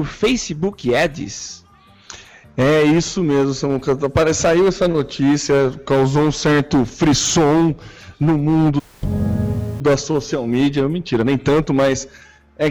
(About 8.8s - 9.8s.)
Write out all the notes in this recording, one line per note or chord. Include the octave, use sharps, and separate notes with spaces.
F#1 E2 A2 G#3